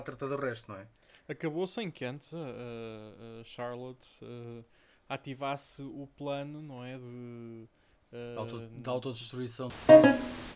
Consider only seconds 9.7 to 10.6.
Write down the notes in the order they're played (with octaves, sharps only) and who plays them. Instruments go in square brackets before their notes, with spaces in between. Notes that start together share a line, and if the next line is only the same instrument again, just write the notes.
[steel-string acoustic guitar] C#3 D#4
C#4